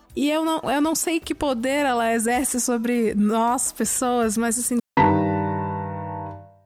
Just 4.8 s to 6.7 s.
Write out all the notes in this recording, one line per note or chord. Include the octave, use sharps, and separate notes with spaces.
G2 D#3 B4 A5 A#5 B6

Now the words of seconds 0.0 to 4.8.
E eu não, eu não sei que poder ela exerce sobre nós, pessoas, mas assim,